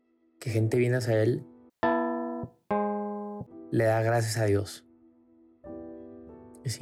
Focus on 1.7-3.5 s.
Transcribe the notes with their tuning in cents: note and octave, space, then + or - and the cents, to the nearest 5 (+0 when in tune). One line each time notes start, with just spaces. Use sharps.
B3 -30 E4 +20 A5 +0
G#3 -10 C5 +10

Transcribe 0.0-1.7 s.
que gente viene hacia él,